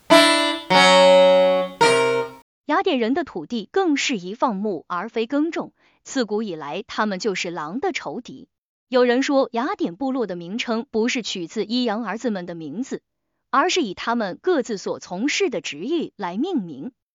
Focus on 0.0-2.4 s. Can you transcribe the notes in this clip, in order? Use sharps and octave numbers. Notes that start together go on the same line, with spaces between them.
D4 E4
F#3 C#4
C3 D#3 A#4